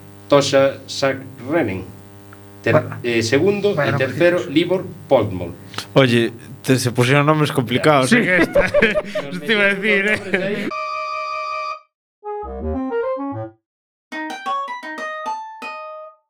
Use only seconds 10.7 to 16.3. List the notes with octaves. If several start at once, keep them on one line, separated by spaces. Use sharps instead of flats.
D#5 D6
G#4
C2
D#2
C4
A#4
C5
C#4
A2
D#4
G5
C#5
B5
D#4
D#5
A5
D#5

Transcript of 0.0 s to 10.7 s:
Tosha Sakrenen ter- Bueno. eh, segundo Bueno, y tercero Libor Podmol. Oye, te- se pusieron nombres complicados Sí. en esta. Eso te iba a decir, ¿eh?